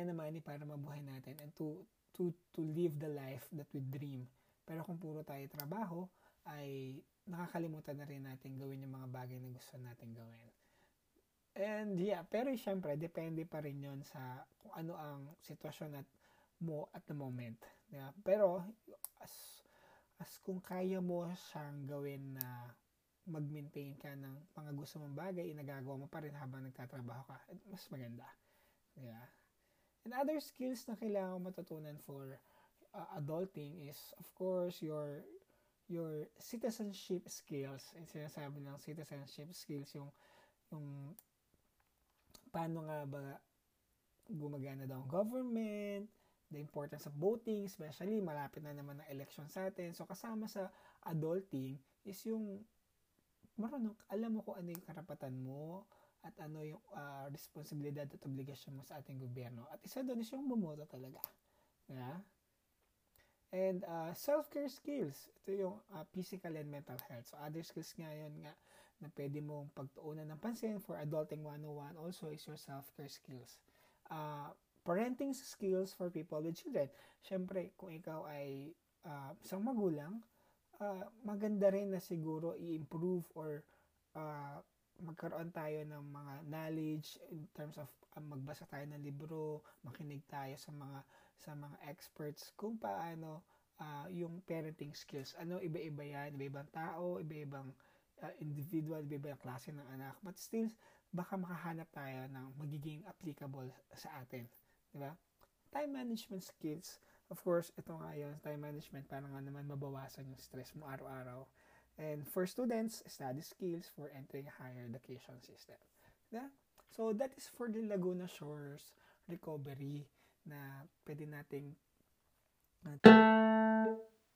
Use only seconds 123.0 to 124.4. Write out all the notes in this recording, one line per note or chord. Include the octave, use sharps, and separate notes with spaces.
A3